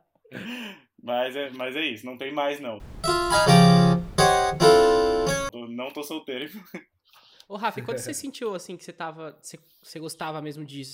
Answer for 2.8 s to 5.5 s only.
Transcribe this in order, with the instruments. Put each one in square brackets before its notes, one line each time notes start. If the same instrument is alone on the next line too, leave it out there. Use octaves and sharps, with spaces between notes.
[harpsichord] F4 E5
D#4 D#5 F5 G#5 B5
C#3 F3 C#4 G4 A#5 D6
G4 C5 C#5 D#5 F#5
C4 D4 E4 F4 A4
C#4 C#5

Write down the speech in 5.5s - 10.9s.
Tô, não tô solteiro. Ô, Rafa, quando você sentiu assim que você tava. Você, você gostava mesmo disso?